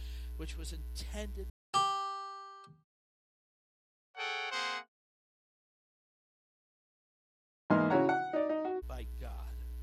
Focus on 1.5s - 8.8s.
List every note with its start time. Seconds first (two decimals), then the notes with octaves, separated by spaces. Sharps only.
1.74 G4
4.17 G#4 A4 C#5 F#5 G5
4.52 A#3 C4 G#4 C5 F#5
7.70 E2 G#2 A#3 D#4 C6 F6
7.90 C#3 E4 F#4 C#5 F#5 A#5
8.09 F#5
8.33 D#4 D5
8.49 D#4
8.65 F#4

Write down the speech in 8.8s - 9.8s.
by God